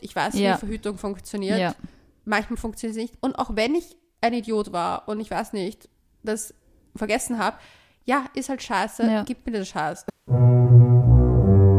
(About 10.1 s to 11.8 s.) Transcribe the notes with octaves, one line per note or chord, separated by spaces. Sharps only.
B2
B2
B1
G2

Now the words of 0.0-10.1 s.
Ich weiß, ja. wie Verhütung funktioniert. Ja. Manchmal funktioniert es nicht. Und auch wenn ich ein Idiot war und ich weiß nicht, das vergessen habe, ja, ist halt scheiße, ja. gib mir den Scheiß.